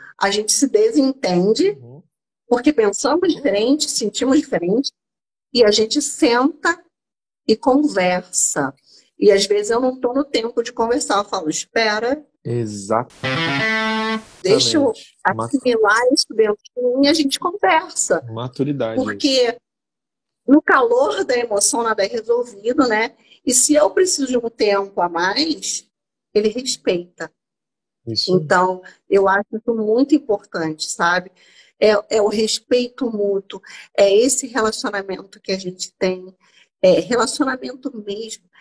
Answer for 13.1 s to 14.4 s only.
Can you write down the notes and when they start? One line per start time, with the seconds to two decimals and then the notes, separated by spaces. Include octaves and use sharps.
13.24 C3
13.36 E3
13.47 C#3
13.59 A3